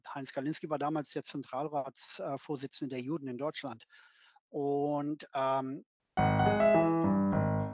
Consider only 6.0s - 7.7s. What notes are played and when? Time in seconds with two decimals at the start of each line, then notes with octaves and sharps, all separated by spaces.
6.17 G#1 F#5
6.39 F#5
6.46 G#3
6.60 E5
6.74 E3
7.04 G2
7.32 G#1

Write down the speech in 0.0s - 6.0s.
Heinz Galinski war damals der Zentralratsvorsitzende der Juden in Deutschland. Und ähm,